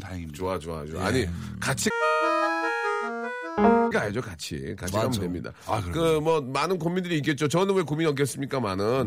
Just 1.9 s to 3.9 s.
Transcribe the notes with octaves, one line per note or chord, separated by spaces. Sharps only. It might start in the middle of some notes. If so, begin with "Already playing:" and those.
Already playing: A#4
D#5
E4
G#5
A#4
G#4
A#3
B4
E4
G#3
A#3 G#4